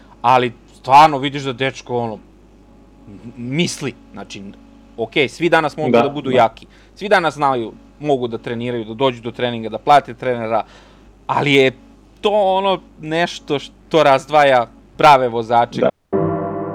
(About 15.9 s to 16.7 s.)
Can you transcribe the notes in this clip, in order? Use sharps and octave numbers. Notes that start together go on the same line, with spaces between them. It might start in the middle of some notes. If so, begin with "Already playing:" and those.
G#1 G2 E3 G3